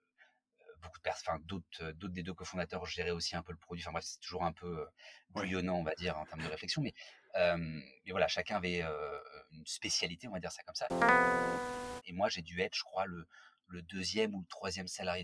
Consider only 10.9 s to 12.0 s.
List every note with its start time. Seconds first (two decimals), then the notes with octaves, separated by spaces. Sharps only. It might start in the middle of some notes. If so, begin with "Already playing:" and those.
Already playing: F2 C3
11.02 A#3
11.09 B3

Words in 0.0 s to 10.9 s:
beaucoup de personnes, enfin d'autres, euh, d'autres des deux cofondateurs géraient aussi un peu le produit. Enfin bref, c'est toujours un peu euh, bouillonnant, on va dire, en termes de réflexion. Mais, mais voilà, chacun avait euh, une spécialité, on va dire ça comme ça.